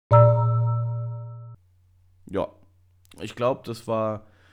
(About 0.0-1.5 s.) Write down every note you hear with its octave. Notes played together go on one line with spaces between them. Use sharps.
A#2 D5 A#5 E6